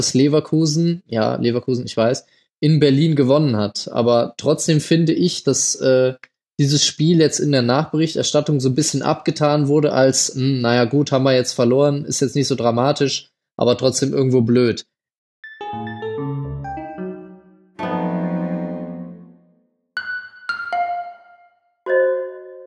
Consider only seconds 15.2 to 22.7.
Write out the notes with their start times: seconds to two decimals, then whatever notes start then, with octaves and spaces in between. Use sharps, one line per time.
15.44 A6
15.61 G#4
15.73 A2
15.87 A6
16.02 A4
16.18 C#3
16.45 C#2
16.64 G5
16.77 D#4
16.98 F#3
17.79 F2 F3 F#3 A3 B3 D#4
19.97 F#6
20.49 F6
20.73 F5
21.86 F#4 C5 C#5 D#5